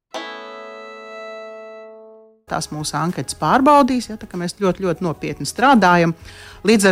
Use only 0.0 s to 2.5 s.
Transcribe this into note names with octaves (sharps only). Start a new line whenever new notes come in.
A3 B3 C#4 E4 E5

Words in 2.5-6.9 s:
tās mūsu anketas pārbaudīs. Ja, mēs ļoti, ļoti nopietni strādājam. Līdz